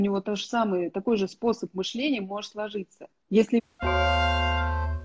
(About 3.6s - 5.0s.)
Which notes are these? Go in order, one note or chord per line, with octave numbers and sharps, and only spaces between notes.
D#2 A3 B3 F#4 C5 C#5 F5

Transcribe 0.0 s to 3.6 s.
у него то же самое, такой же способ мышления может сложиться. Если